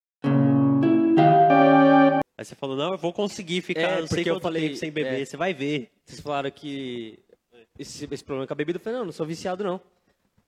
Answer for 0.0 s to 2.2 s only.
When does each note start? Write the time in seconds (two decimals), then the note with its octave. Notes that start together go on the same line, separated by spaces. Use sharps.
0.24 A#2 C#3
0.83 E4
1.17 D#3 G4 F5
1.50 C#4 D5 G5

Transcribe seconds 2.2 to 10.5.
Aí você falou, não, eu vou conseguir ficar É, não sei eu falei, tempo sem beber, é. você vai ver. Vocês falaram que esse, esse problema com a bebida, eu falei, não, não sou viciado não.